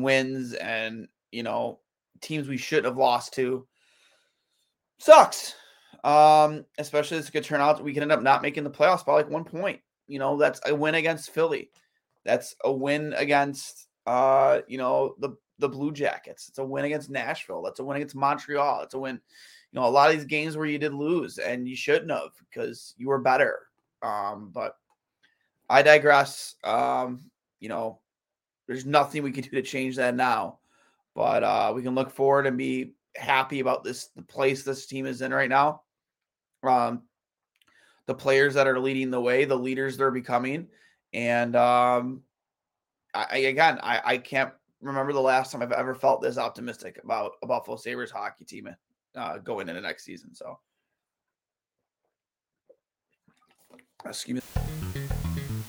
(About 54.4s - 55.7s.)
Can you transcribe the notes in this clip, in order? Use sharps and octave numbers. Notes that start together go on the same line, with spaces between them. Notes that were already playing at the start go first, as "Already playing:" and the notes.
D#1
D#3
F#2
C#3
D#1
E2
C#3
A2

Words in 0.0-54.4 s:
wins and you know, teams we shouldn't have lost to. Sucks. Um, especially this could turn out we can end up not making the playoffs by like one point. You know, that's a win against Philly. That's a win against uh, you know, the the Blue Jackets. It's a win against Nashville. That's a win against Montreal. It's a win. You know, a lot of these games where you did lose and you shouldn't have because you were better. Um, but I digress. Um, you know, there's nothing we can do to change that now. But uh, we can look forward and be happy about this the place this team is in right now. Um, the players that are leading the way, the leaders they're becoming, and um, I, again, I, I can't remember the last time I've ever felt this optimistic about a Buffalo Sabres hockey team uh, going into next season. So, excuse